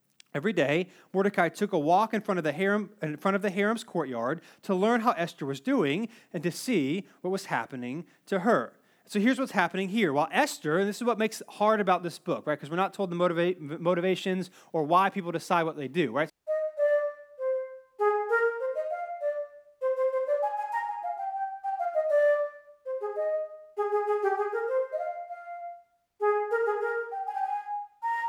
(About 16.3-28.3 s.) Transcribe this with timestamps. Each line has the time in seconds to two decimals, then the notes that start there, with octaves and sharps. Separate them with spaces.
16.47 D#5
16.77 D5
17.38 C5
17.99 G#4
18.30 A#4
18.60 C5
18.75 D#5
18.90 F5
19.21 D5
19.81 C5
19.97 C5
20.13 C5
20.27 D5
20.43 G#5
20.58 G#5
20.73 A#5
20.88 G#5
21.03 F5
21.18 G5
21.34 G5
21.64 G5
21.79 F5
21.94 D#5
22.10 D5
22.86 C5
23.01 G#4
23.16 D#5
23.77 G#4
23.92 G#4
24.07 G#4
24.23 G4
24.38 G#4
24.53 A#4
24.68 C5
24.93 D#5
24.99 F5
25.29 F5
26.20 G#4
26.51 A#4
26.66 G#4
26.81 A#4
27.12 G5
27.27 G#5
27.35 G5
27.42 G#5
28.03 A#5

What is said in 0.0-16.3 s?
Every day, Mordecai took a walk in front of the harem, in front of the harem's courtyard to learn how Esther was doing and to see what was happening to her. So here's what's happening here. While Esther, and this is what makes it hard about this book, right? Because we're not told the motiva- motivations or why people decide what they do, right?